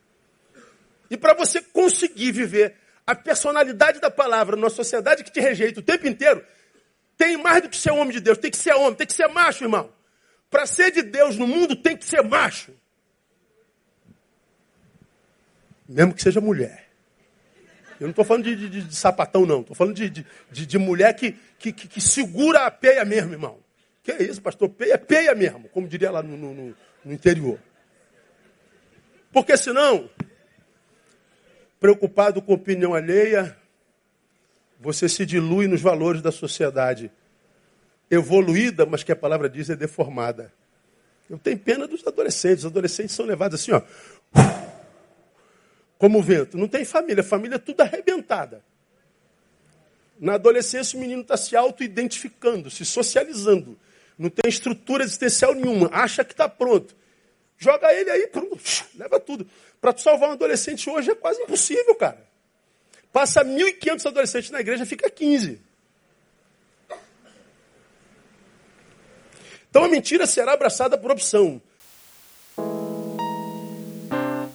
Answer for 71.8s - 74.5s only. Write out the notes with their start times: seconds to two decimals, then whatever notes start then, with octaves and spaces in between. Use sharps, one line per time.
72.58 E3 G#3 A3
73.19 A#5
74.11 C3 D4 C5